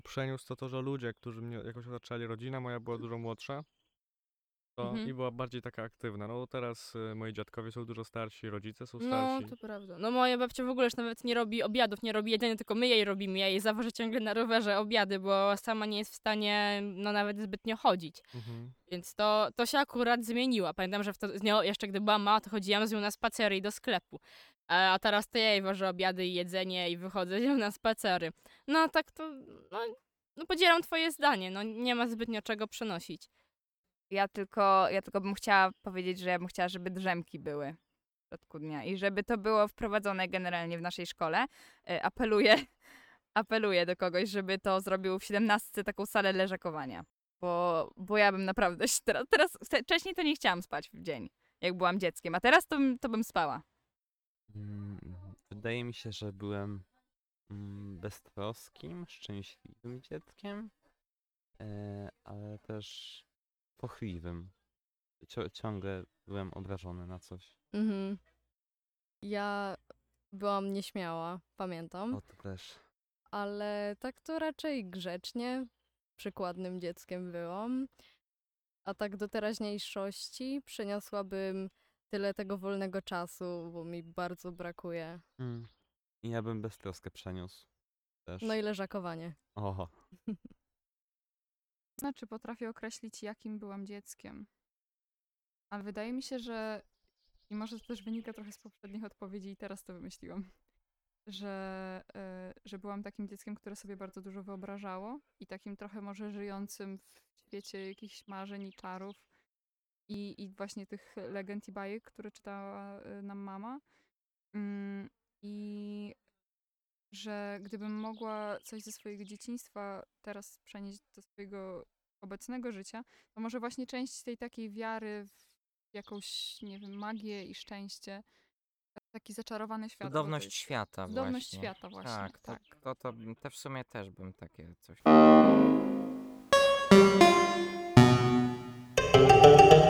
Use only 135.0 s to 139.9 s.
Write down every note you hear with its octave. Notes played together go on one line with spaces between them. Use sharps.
D#2
G#1
C#5
G3
F4
B2
C5
C3
G4
D3
G4
D#3